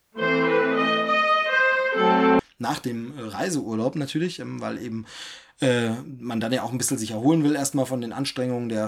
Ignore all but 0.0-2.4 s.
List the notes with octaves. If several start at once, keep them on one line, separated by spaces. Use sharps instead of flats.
E3 A3 C4 C5
B4
D#5
D#5
C5
F#3 A3 C4 A4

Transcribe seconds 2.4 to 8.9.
nach dem äh, Reiseurlaub natürlich, ähm, weil eben äh, man dann ja auch ein bisschen sich erholen will, erstmal von den Anstrengungen der